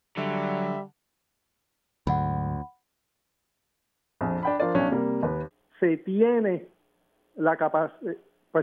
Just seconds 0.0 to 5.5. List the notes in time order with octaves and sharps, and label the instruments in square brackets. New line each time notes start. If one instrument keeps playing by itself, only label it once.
[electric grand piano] D3 [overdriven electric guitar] F#3 [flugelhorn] G3 [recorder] E5
[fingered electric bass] D2 [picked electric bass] G#2 D3 F#3 [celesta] F#5 B5
[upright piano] A#1 F2
D4 G5 B5
F3 D4 F4 A#4 C5 D5
B1 C#4 D4
C3 G3 A#3
D#2 B4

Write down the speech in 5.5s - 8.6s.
Se tiene la capacidad